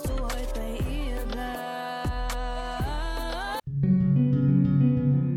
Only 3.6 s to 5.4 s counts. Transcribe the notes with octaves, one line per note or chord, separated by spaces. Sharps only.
C#3
F#3
C#3
B3
C#3
F#3
C#3
B3
C#3
F3